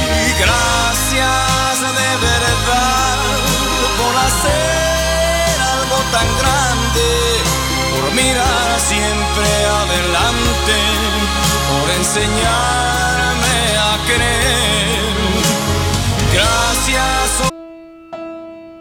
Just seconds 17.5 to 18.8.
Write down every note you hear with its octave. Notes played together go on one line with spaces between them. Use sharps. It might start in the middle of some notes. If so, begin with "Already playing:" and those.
Already playing: E4
E4